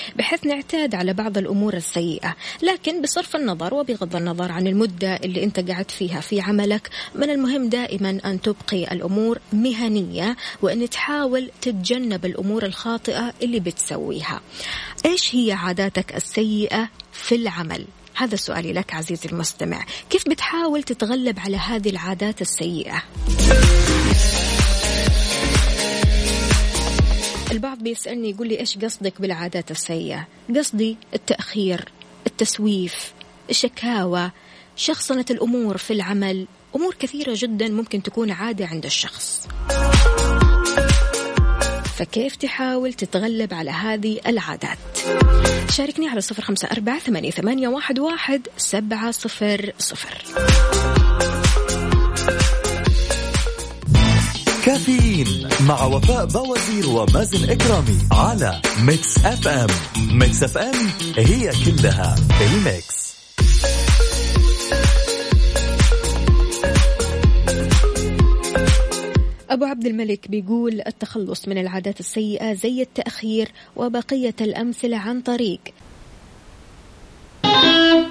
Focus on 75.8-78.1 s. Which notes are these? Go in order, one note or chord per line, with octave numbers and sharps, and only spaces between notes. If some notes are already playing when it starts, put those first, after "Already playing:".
G#4
C5
E4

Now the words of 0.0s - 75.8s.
بحيث نعتاد على بعض الأمور السيئة. لكن بصرف النظر وبغض النظر عن المدة اللي أنت قعدت فيها في عملك من المهم دائما أن تبقي الأمور مهنية وأن تحاول تتجنب الأمور الخاطئة اللي بتسويها. إيش هي عاداتك السيئة في العمل؟ هذا سؤالي لك عزيزي المستمع. كيف بتحاول تتغلب على هذه العادات السيئة؟ البعض بيسألني يقول لي إيش قصدك بالعادات السيئة؟ قصدي التأخير التسويف الشكاوى شخصنة الأمور في العمل. أمور كثيرة جدا ممكن تكون عادة عند الشخص. فكيف تحاول تتغلب على هذه العادات؟ شاركني على صفر خمسة أربعة ثمانية, ثمانية واحد, واحد سبعة صفر صفر. كافيين مع وفاء بوازير ومازن إكرامي على Mix FM Mix FM it's all in the mix. أبو عبد الملك بيقول التخلص من العادات السيئة زي التأخير وبقية الأمثلة عن طريق